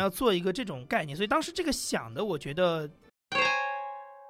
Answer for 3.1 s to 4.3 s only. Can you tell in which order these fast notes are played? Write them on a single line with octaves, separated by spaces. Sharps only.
G5 C#5 C5 A#5 G#5